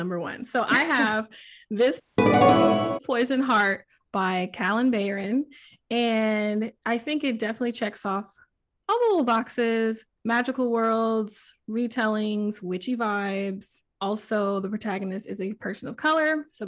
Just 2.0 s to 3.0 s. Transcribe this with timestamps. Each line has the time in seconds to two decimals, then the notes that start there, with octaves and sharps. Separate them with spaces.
2.18 B4
2.26 D5
2.33 F#5
2.41 C#5
2.49 E4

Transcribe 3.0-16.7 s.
Poison Heart by Kalynn Bayron. And I think it definitely checks off all the little boxes magical worlds, retellings, witchy vibes. Also, the protagonist is a person of color. So,